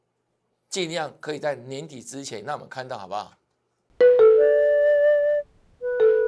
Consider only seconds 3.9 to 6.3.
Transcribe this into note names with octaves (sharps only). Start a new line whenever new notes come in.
B4
A4
D5
B4
A4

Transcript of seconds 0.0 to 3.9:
尽量可以在年底之前让我们看到，好不好？